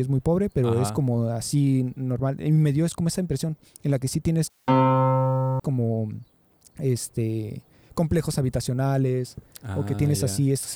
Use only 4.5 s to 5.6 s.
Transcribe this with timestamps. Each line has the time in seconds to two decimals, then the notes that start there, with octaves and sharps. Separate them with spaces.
4.68 C3